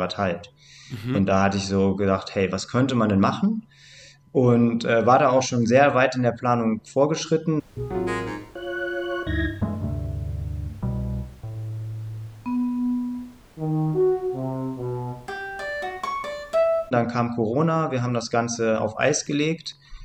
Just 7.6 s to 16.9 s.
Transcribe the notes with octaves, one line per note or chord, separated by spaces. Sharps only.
B1 B2 G#4
A1 F#3 C4 F4
G#3 A#4
G#2
F4 C#5 F#6
D2 G2 D#4 E4 G#6 A#6
G2 E3 G#3 A3
D2 G2 C3 A3
C2 B2 G3
A2
B3
D#3
F#4
C3
B2
G4
D5
F#4
C#6
D5
E5